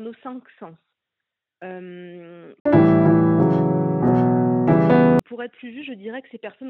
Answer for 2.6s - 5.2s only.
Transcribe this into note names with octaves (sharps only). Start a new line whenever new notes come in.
D4
A2 E3 G3 E4
E3 E4
C#3 F#3
B2 F#3
C#3 E3 G3 E4
B3